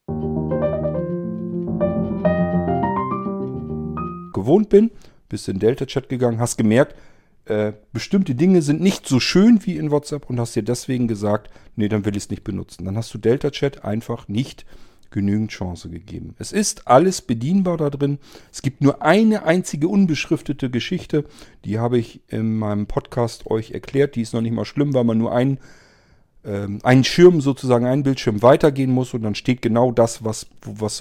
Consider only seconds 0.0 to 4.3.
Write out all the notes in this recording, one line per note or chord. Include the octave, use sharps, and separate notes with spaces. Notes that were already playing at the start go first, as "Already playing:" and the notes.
D#2
D#2
D#3
D#2 C5
D#2 D5
D#5
D#3 D5
F3 C5
F3
A2
F3
F3
A1
F2 D5
F1
G3
F2 D#5
F2
F2
C3 F5
G3 A#5
C3 C6
G3 D6
G3
C3
D#2
D#2
F3
F3 D#6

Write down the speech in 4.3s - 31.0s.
gewohnt bin, bist in Delta Chat gegangen, hast gemerkt, äh, bestimmte Dinge sind nicht so schön wie in WhatsApp und hast dir deswegen gesagt, nee, dann will ich es nicht benutzen. Dann hast du Delta Chat einfach nicht genügend Chance gegeben. Es ist alles bedienbar da drin. Es gibt nur eine einzige unbeschriftete Geschichte, die habe ich in meinem Podcast euch erklärt. Die ist noch nicht mal schlimm, weil man nur einen ähm, einen Schirm sozusagen, einen Bildschirm weitergehen muss und dann steht genau das, was, was